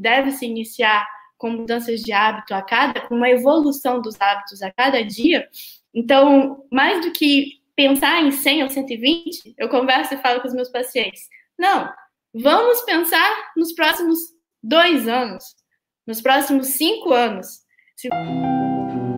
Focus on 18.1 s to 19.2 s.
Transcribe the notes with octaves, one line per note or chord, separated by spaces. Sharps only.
E3 F5
C3
C3 G5
G3
G3
B2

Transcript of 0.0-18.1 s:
deve se iniciar com mudanças de hábito a cada, com uma evolução dos hábitos a cada dia. Então, mais do que pensar em 100 ou 120, eu converso e falo com os meus pacientes. Não, vamos pensar nos próximos dois anos, nos próximos cinco anos. Se